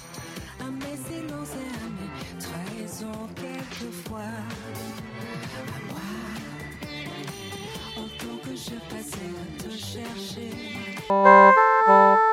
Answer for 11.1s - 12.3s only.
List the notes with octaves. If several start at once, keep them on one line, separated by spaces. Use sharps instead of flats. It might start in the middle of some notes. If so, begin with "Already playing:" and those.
Already playing: G3
C5
A4
G3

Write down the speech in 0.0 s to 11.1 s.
à mes silences et à mes trahisons quelquefois. À moi, en tant que je passais à te chercher,